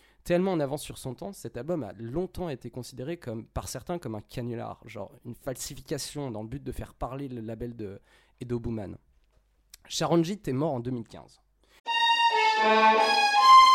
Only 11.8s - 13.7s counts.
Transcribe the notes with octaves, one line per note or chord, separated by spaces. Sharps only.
A#5
A4
A3
G#5
C6